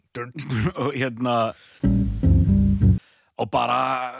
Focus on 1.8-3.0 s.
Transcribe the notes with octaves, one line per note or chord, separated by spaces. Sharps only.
A#1 G3 C#4
G#1
C#2 F#2 E3 C4
G1 C#2 B2 G3
C#2 F#2 A#2 F#3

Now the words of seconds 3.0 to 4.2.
og bara